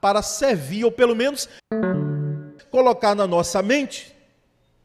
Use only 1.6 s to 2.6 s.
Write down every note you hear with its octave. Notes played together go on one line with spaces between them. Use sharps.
A3
F#3
D3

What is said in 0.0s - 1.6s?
para servir, ou pelo menos